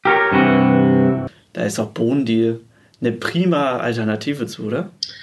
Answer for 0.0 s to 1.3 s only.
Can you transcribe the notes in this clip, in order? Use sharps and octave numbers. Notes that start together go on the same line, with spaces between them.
G4 A#4 C#5
G2 C3 E3 F#4